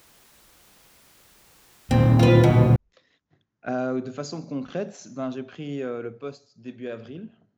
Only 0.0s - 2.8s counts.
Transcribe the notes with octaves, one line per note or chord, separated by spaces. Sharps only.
D2 A#2 D#3 C4
F4 B4
B2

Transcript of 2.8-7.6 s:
Euh, De façon concrète, ben, j'ai pris euh, le poste début avril